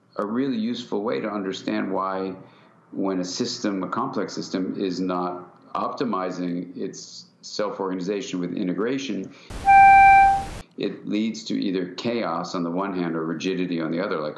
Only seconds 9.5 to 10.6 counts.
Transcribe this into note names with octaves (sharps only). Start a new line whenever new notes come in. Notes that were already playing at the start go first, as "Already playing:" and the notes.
G5